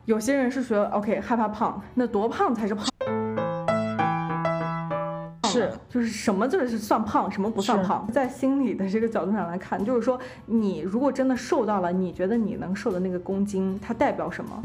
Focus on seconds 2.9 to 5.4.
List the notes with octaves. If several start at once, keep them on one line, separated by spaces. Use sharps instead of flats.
C5
A2 A4
E3 C5
A2 E5
E3 G5
E3
E5
E3
E3 D5